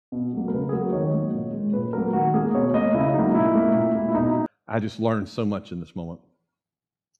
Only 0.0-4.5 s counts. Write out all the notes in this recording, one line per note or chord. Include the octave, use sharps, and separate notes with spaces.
B2
F#3 A#3
A#4
C#3 B4
G#4
F#3 A#3 A#4
D#3 C#5
F#3 A#3
A#2
G#3
A#2 B4
F#3 A#3 A#4
D#3 F#4
A#3 G#4
B2 C#5
A#3 D#5
C#3 E4
F#3 A#3 D#4
A#2 E4
A#3
A#2
A#3
E4
B2 D#4